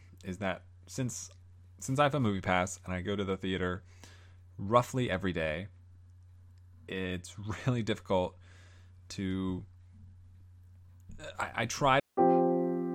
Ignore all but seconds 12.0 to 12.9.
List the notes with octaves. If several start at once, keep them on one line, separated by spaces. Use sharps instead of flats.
F3 C4 G4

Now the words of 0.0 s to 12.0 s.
is that since since I have a movie pass and I go to the theater roughly every day, it's really difficult to. I, I try